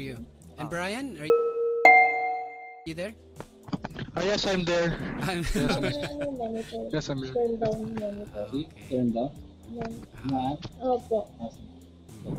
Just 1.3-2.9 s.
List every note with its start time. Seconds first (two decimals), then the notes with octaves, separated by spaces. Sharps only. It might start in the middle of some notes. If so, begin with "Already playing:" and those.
Already playing: A#4
1.85 F#5